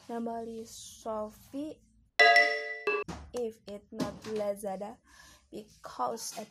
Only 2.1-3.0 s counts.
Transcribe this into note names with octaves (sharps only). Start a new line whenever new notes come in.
A4 D5 F5 B6
B6
G#4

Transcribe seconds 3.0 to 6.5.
if it not Lazada because at